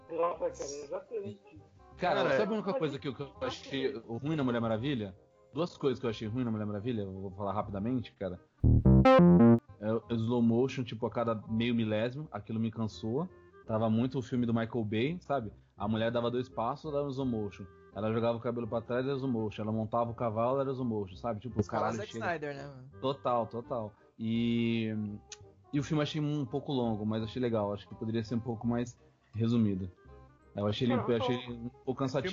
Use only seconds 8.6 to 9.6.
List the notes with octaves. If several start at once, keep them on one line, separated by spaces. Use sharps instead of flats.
D#1
C2
C4
F2
A#2